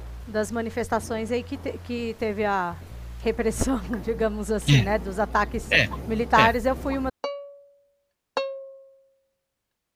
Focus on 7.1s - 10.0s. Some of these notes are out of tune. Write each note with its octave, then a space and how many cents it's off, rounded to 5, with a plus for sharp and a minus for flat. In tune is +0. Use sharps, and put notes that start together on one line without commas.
C#5 +35
C#5 -45